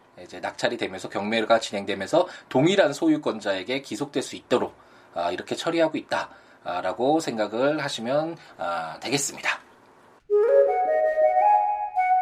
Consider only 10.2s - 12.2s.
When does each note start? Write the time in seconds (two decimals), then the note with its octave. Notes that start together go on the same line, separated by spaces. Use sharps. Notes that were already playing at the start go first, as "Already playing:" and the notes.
10.30 G#4
10.43 A#4
10.49 C#5
10.68 F#5
10.87 D#5
11.05 D#5
11.23 F#5
11.36 F#5
11.42 G#5
11.96 F#5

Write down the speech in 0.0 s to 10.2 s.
이제 낙찰이 되면서 경매가 진행되면서 동일한 소유권자에게 기속될 수 있도록 아, 이렇게 처리하고 있다라고 생각을 하시면 아, 되겠습니다.